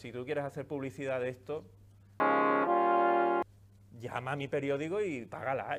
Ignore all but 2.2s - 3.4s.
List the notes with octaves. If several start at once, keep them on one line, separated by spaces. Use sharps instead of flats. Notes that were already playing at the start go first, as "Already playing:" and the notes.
Already playing: D#2 C#3 F3 G#3 C#4
A#2 G3 C#4 F4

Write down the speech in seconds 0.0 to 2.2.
si tú quieres hacer publicidad de esto,